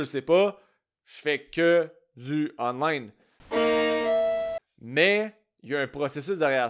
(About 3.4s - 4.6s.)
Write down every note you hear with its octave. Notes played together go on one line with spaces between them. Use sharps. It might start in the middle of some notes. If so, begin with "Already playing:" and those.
A#3 D#4
E5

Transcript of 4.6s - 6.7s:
Mais il y a un processus derrière